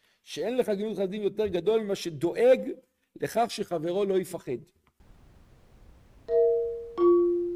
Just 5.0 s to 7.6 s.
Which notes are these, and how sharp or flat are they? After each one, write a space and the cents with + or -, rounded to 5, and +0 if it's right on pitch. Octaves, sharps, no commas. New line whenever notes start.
A#4 +0 E5 +0
F4 +0 C#6 +35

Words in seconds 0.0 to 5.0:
שאין לך גמילות חסדים יותר גדול ממה שדואג לכך שחברו לא יפחד.